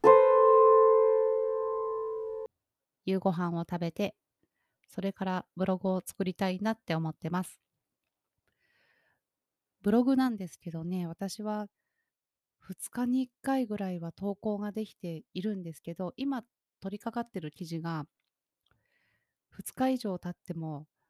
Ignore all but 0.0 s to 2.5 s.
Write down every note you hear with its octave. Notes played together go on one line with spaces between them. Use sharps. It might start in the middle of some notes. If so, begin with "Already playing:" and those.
A4 B4 C5